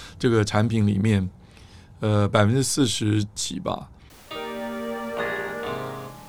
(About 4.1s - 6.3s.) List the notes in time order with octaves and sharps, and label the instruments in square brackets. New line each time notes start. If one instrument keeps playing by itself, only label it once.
[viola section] A#3 D5 [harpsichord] D#4 [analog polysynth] G4 A#4
[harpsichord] A#1 D#5 D#6 [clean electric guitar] E3 G#3 D4
[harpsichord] G#2 C3